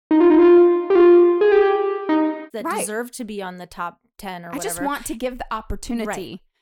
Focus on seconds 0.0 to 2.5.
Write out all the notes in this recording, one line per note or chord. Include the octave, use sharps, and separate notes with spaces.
D#4
F4
D#4
F4
G4
F4
G#4
G4
D#4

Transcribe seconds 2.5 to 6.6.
that Right. deserve to be on the top ten or I just want to give the opportunity